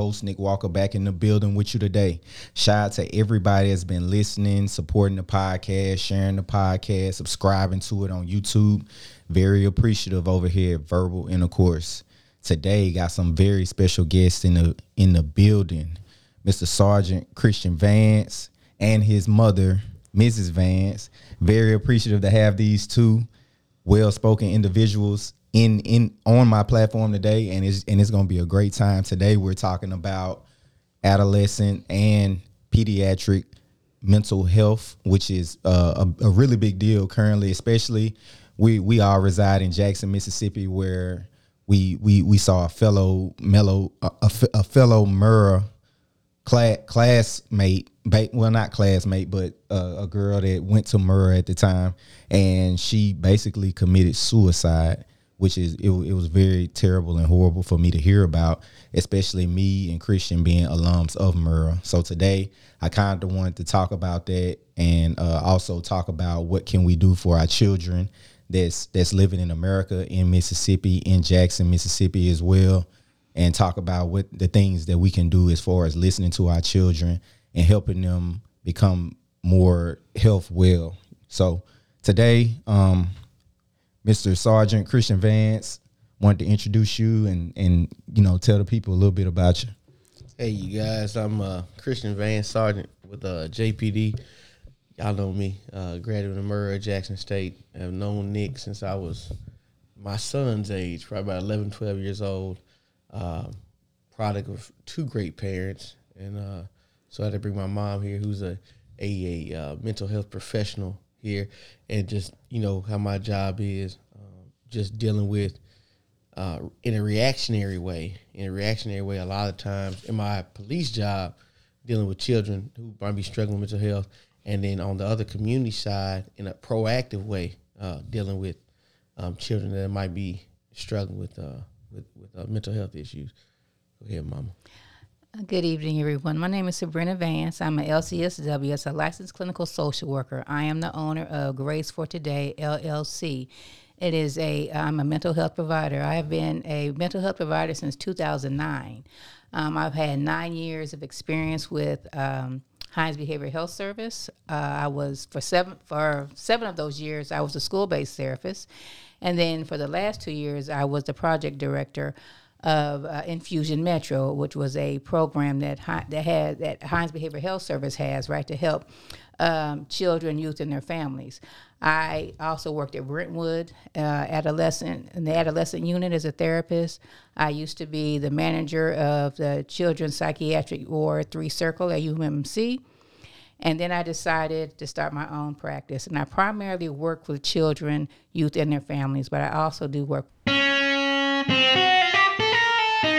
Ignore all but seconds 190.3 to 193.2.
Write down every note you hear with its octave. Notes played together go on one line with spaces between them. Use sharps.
C#4
C4
F#4
F4
G4
A4
A#4
A4
D#4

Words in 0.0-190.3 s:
host, Nick Walker, back in the building with you today. Shout out to everybody that's been listening, supporting the podcast, sharing the podcast, subscribing to it on YouTube. Very appreciative over here at Verbal Intercourse. Today, got some very special guests in the in the building. Mr. Sergeant Christian Vance and his mother, Mrs. Vance. Very appreciative to have these two well-spoken individuals in in on my platform today and it's and it's to be a great time. Today we're talking about adolescent and pediatric mental health which is uh, a, a really big deal currently especially we we all reside in Jackson Mississippi where we we we saw a fellow mellow a, a, a fellow Murrah class, classmate, well, not classmate, but uh, a girl that went to Murrah at the time, and she basically committed suicide, which is it, it was very terrible and horrible for me to hear about, especially me and Christian being alums of Murrah. So today, I kind of wanted to talk about that and uh, also talk about what can we do for our children that's that's living in America, in Mississippi, in Jackson, Mississippi as well and talk about what the things that we can do as far as listening to our children and helping them become more health well. So today, um, Mr. Sergeant Christian Vance wanted to introduce you and and you know tell the people a little bit about you. Hey, you guys, I'm uh, Christian Vance Sergeant with uh, JPD. Y'all know me, uh, graduate of Murrah Jackson State. I've known Nick since I was my son's age, probably about 11, 12 years old uh, product of two great parents, and uh, so I had to bring my mom here, who's a a, a uh, mental health professional here, and just you know how my job is, um, just dealing with uh, in a reactionary way. In a reactionary way, a lot of times in my police job, dealing with children who might be struggling with mental health, and then on the other community side, in a proactive way, uh, dealing with um, children that might be struggling with uh, with, with uh, mental health issues. Go ahead, Mama. Good evening, everyone. My name is Sabrina Vance. I'm a LCSW a licensed clinical social worker. I am the owner of Grace for Today LLC. It is a I'm a mental health provider. I have been a mental health provider since 2009. Um, I've had nine years of experience with um, Hinds Behavioral Health Service. Uh, I was for seven for seven of those years. I was a school-based therapist, and then for the last two years, I was the project director of uh, Infusion Metro, which was a program that that had that Hinds Behavioral Health Service has right to help um, children, youth, and their families. I also worked at Brentwood uh, adolescent in the adolescent unit as a therapist. I used to be the manager of the Children's Psychiatric Ward Three Circle at UMMC. And then I decided to start my own practice. And I primarily work with children, youth, and their families, but I also do work